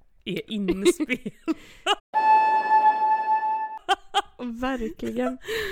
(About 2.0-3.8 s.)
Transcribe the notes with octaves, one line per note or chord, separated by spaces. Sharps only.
A5
A5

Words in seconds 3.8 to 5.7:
Verkligen.